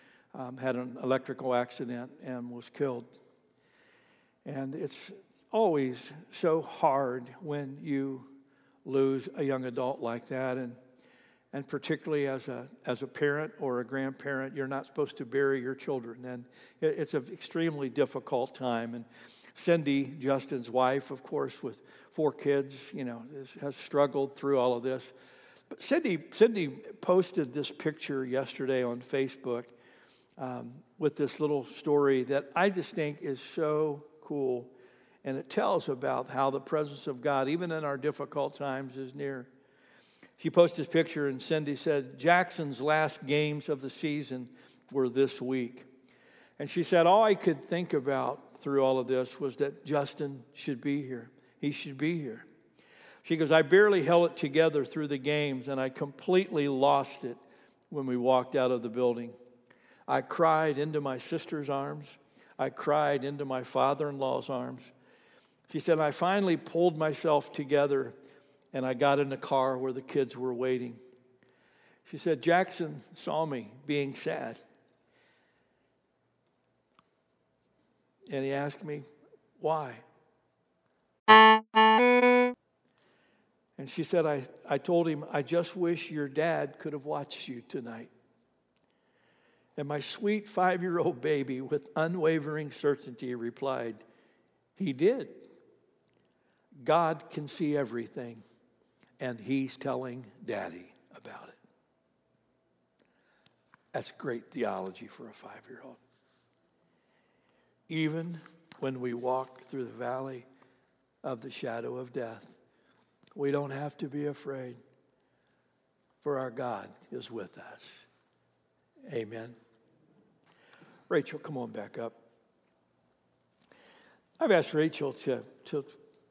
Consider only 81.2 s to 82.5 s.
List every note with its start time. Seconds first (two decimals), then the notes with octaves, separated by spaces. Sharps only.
81.29 A3
81.76 A3
81.99 B3
82.22 B3